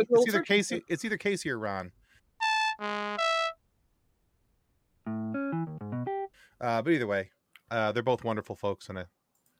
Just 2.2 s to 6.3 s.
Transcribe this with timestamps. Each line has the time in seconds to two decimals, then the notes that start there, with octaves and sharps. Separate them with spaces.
2.41 A5
2.81 G#3
3.18 E5
5.07 A2
5.34 C#4
5.52 E3
5.67 D#2
5.81 G#2
5.92 B2
6.07 G4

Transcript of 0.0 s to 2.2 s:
It's either. Casey. It's either Casey or Ron.